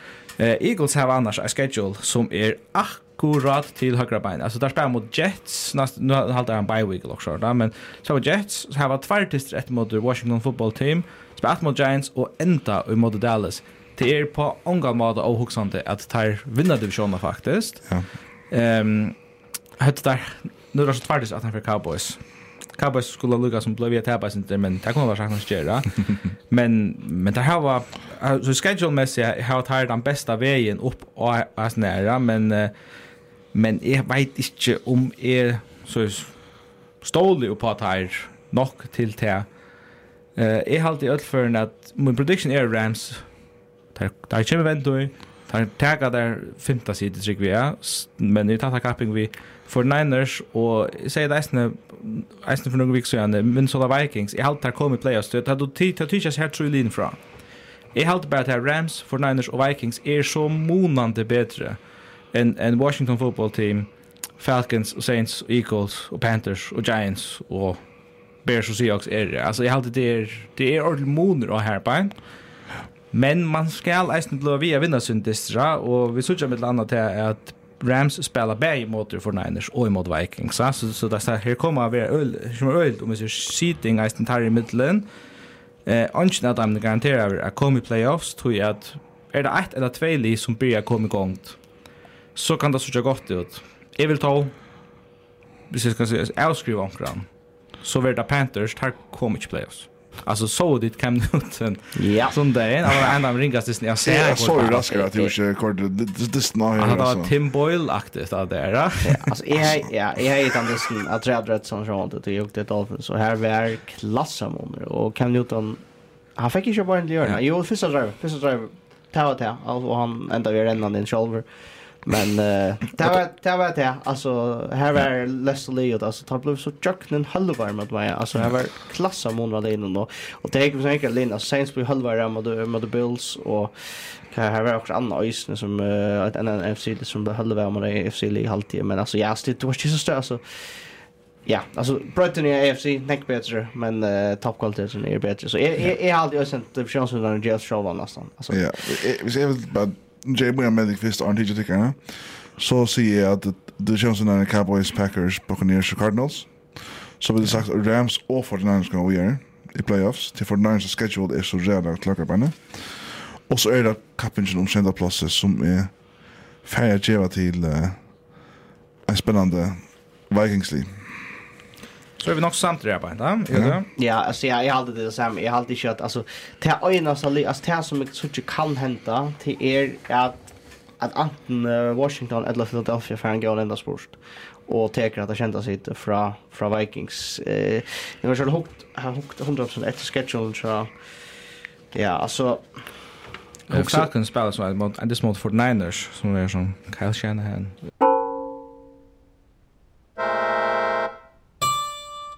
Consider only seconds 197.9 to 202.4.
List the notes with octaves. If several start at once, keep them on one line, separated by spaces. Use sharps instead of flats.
C#4 A#4 C5 A5 B5 C#6
A#2 G#3 A3 A#4 C5 E5
D5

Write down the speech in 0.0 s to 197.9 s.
Eh Eagles har annars en schedule som är akkurat akkurat till högra bein. Alltså där spelar mot Jets, näst, nu halter han bye week också där, men så har Jets så varit var tvärtist rätt mot Washington football team, spelar mot Giants och ända mot Dallas. Det är på ongal mode och huxande att tar vinna divisionen faktiskt. Ja. Ehm um, där nu är det så tvärtist att han för Cowboys. Cowboys skulle lukka som blev tappa sin men det kommer vara sagt göra. men men det här var så schedule mässigt har tagit den bästa vägen upp och nära men men jeg vet ikke om jeg så stålig på at her nok til til uh, jeg halte i ødelføren at min prediction er Rams. Der, der kommer ventøy der tega der femta side trygg vi er men jeg tar kapping vi for Niners og jeg sier det eisne eisne for noen vik så gjerne Minnesota Vikings. Jeg halte der kom i playoffs. Det er du tidkast her tru lin fra jeg halte bare at Rams, for Niners og Vikings er så monande bedre en, en Washington football team, Falcons, og Saints, og Eagles, og Panthers, og Giants, og Bears og Seahawks er det. Altså, jeg halte det er, det er ordentlig moner og herbein. Men man skal eisen blå via vinna sin distra, og vi söker med landa til at Rams spela bæg mot 49ers och mot Vikings, så, så, så det här kommer vi öl som er om vi ser seating i tar i mitten. Eh, anchen att de garanterar att komma i playoffs, tror jag att är det ett eller två li som börjar komma igång så kan det så godt ut. Jeg vil ta, hvis jeg skal si, avskrive omkran, så vil det Panthers, her kommer ikke playoffs. Alltså så dit kan Newton. Ja. Som där en av en av ringaste sen jag ser. Jag såg det raskt att jag inte kort det det snå här. Han har Tim Boyle aktivt aktigt där där. Alltså är ja, är helt annars att träd rätt som sånt att jag det av så här var klassam om och Cam Newton han fick ju bara inte göra. Jo, första drive, första drive. Ta ta. Alltså han ända vi rennan den shoulder. Men eh det var det var det. Alltså här var Leslie och alltså tar blev så jucknen halvar med mig alltså här var klassa månader innan då och det gick så enkelt Lena Saints på halvar med med the Bills och här var också andra isen som ett en NFC som blev halvar med AFC League halvtid men alltså jag stod det var ju så stort alltså Ja, alltså Brighton i AFC neck bättre men uh, toppkvaliteten är bättre så är är alltid sent divisionsundan Jeff Shaw nästan alltså. Ja, vi ser väl bara J.B. og Medic Fist aren't ikke tikkerne, så ser jag att det kjennes en Cowboys, Packers, Buccaneers og Cardinals. Så vil jeg sagt Rams och 49ers kan vi göra i playoffs, Till 49ers schedule är så redan klockan på klokkerbeinet. Och så är det kappingen om kända platser som är färdiga att geva till uh, en spännande Vikings-liv. Så är vi nog samt där på inte. Ja. Ja, alltså jag jag hade det samma. Jag hade kört alltså det är ena alltså det som jag tycker kan hända till er att att antingen Washington eller Philadelphia för en gång ända sport och teker att det kända sig från från Vikings. Eh jag var så hooked har hukt 100% efter schedule så ja, alltså Och Falcons spelar så mot and this mot for Niners som är som Kyle Shanahan